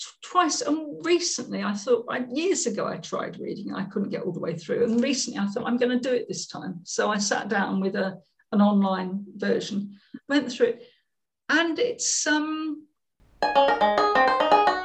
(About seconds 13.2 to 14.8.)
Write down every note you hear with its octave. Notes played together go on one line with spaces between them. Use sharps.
G#5
C#4
A#4
G#3
G#4
C4
C5
D#4
G#4
F#4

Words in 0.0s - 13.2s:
twice and recently I thought I, years ago I tried reading I couldn't get all the way through and recently I thought I'm going to do it this time. So I sat down with a an online version went through it and it's um